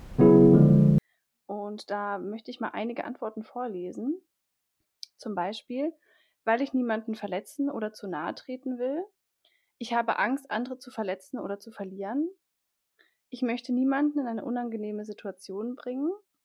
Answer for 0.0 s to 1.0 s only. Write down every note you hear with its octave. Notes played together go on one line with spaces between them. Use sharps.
C#3 F#3 B3 E4 G#4
D3 F3 G#3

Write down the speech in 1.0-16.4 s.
Und da möchte ich mal einige Antworten vorlesen. Zum Beispiel, weil ich niemanden verletzen oder zu nahe treten will. Ich habe Angst, andere zu verletzen oder zu verlieren. Ich möchte niemanden in eine unangenehme Situation bringen.